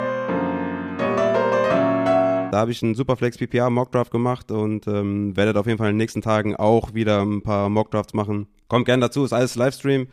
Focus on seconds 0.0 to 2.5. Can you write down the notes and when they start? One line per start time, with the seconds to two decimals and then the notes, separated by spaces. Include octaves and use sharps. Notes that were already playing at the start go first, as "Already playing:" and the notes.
Already playing: B2 G#3 B3 C5 D5
0.28 F#2 D3 F3 A#3
0.99 A#2 G3 B3 C#5 D#5
1.17 D5 E5
1.34 A#4 C5
1.52 C5 D5
1.64 D#5
1.70 A#2 F#3 A#3 C#4 D5 E5
2.06 E5 F#5